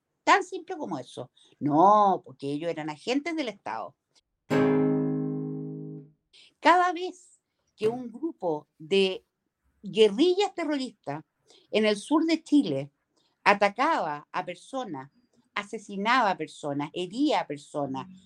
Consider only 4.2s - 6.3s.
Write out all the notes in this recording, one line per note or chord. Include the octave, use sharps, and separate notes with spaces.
D#3 G#3 C4 G#4 C#5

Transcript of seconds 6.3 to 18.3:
Cada vez que un grupo de guerrillas terroristas en el sur de Chile atacaba a personas, asesinaba a personas, hería a personas,